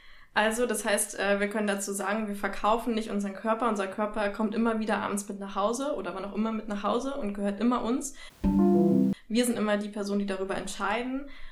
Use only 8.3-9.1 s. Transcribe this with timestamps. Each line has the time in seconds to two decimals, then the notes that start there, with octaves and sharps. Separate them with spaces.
8.44 G3 D4
8.58 F4
8.74 E3
8.90 C3